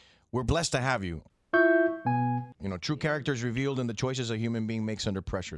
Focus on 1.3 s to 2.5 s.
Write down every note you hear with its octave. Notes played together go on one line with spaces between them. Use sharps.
E4 F4 E5 C#6 G6
B2 B3 G#5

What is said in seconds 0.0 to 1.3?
we're blessed to have you.